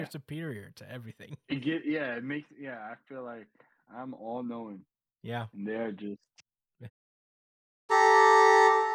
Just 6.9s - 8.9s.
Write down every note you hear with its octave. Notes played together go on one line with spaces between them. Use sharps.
G4 A4 A#5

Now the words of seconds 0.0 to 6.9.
feel superior to everything. It get yeah. It makes yeah. I feel like I'm all knowing, Yeah, and they're just